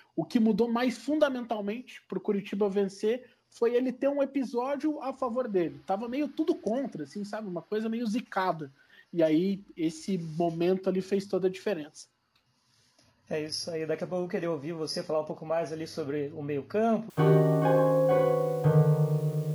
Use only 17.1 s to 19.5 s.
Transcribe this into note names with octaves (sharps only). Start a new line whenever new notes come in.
D#3 C#4 D4 F#4 G4 D#5
F#4 C5 G#5
F#4 B4 C#5 F#5
D3 D#3